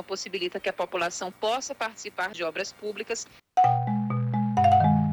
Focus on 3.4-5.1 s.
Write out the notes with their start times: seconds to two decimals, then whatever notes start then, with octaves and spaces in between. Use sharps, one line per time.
3.57 F#5
3.64 B2 G5
3.87 G#3
4.11 B2
4.34 G#3
4.57 G2 F#5
4.64 F5
4.72 F#5
4.80 D#3 G#3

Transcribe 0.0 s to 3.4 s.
possibilita que a população possa participar de obras públicas,